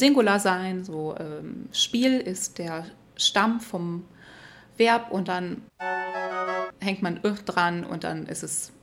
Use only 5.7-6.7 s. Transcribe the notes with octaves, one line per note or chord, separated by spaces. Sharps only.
F#3 F#5 A5
F#3
A5
F#3 E5 G#5
F#3 D#5 F#5
F#3 C#5 E5